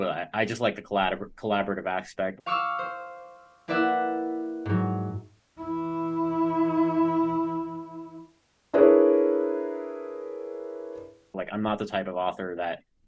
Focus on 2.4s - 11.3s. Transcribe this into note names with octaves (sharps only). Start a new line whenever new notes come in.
F5 C#6 D6 E6 F6
C5
A#3 E4 B4 D5 E5 F#5
G#2 F#3
E3 E4
D4 E4 G#4 A#4 B4 C#5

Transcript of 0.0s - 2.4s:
But I, I just like the collabor- collaborative aspect.